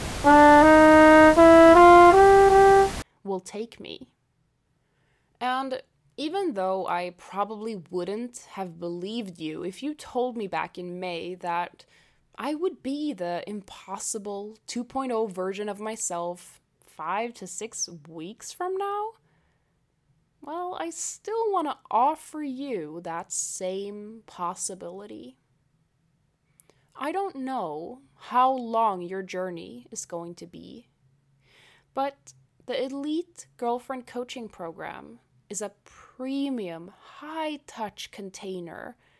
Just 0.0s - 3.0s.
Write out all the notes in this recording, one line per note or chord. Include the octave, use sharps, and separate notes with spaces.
D4
D#4
E4
F4
G4
G4